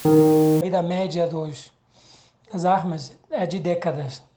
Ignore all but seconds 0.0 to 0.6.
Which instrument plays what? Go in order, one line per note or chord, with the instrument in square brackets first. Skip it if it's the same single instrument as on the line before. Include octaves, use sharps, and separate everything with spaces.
[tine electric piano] D#3